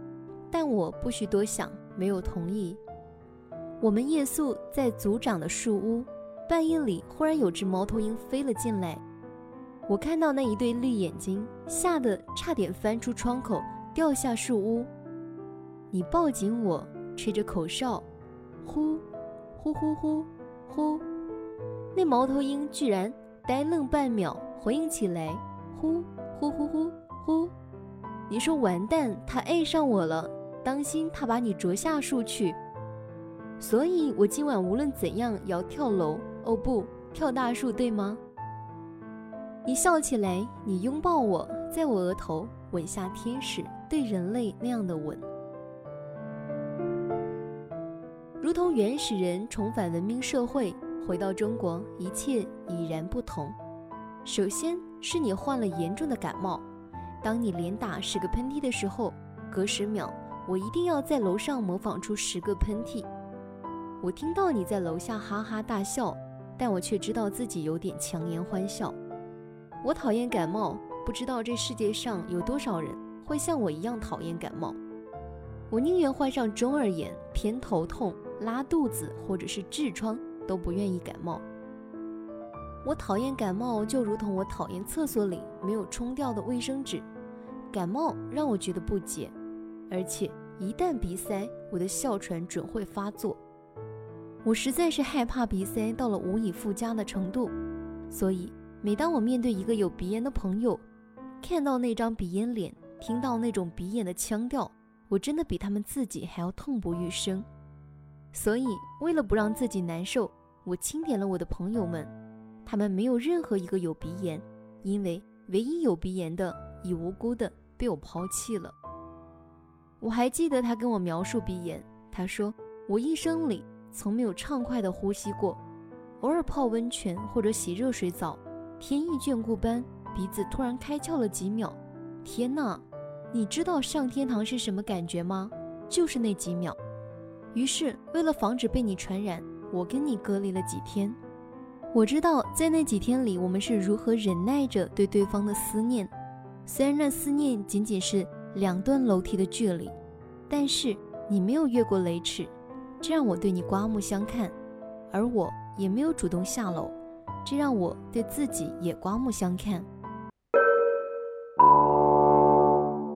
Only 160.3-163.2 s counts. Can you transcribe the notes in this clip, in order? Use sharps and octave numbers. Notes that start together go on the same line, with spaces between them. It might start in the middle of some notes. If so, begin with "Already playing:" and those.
A#4 C#5
D2 B5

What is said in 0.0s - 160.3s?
但我不需多想，没有同意。我们夜宿在族长的树屋。半夜里，忽然有只猫头鹰飞了进来，我看到那一对绿眼睛，吓得差点翻出窗口掉下树屋。你抱紧我，吹着口哨，呼，呼呼呼呼。那猫头鹰居然呆愣半秒，回应起来，呼呼呼呼呼。你说完蛋，他爱上我了，当心他把你啄下树去。所以我今晚无论怎样也要跳楼。哦不，跳大树对吗？你笑起来，你拥抱我，在我额头吻下天使对人类那样的吻，如同原始人重返文明社会，回到中国，一切已然不同。首先是你患了严重的感冒，当你连打十个喷嚏的时候，隔十秒我一定要在楼上模仿出十个喷嚏。我听到你在楼下哈哈大笑。但我却知道自己有点强颜欢笑。我讨厌感冒，不知道这世界上有多少人会像我一样讨厌感冒。我宁愿患上中耳炎、偏头痛、拉肚子或者是痔疮，都不愿意感冒。我讨厌感冒，就如同我讨厌厕所里没有冲掉的卫生纸。感冒让我觉得不解，而且一旦鼻塞，我的哮喘准会发作。我实在是害怕鼻塞到了无以复加的程度，所以每当我面对一个有鼻炎的朋友，看到那张鼻炎脸，听到那种鼻炎的腔调，我真的比他们自己还要痛不欲生。所以为了不让自己难受，我清点了我的朋友们，他们没有任何一个有鼻炎，因为唯一有鼻炎的已无辜的被我抛弃了。我还记得他跟我描述鼻炎，他说我一生里。从没有畅快的呼吸过，偶尔泡温泉或者洗热水澡，天意眷顾般，鼻子突然开窍了几秒。天哪，你知道上天堂是什么感觉吗？就是那几秒。于是，为了防止被你传染，我跟你隔离了几天。我知道在那几天里，我们是如何忍耐着对对方的思念，虽然那思念仅仅是两段楼梯的距离，但是你没有越过雷池。这让我对你刮目相看，而我也没有主动下楼，这让我对自己也刮目相看。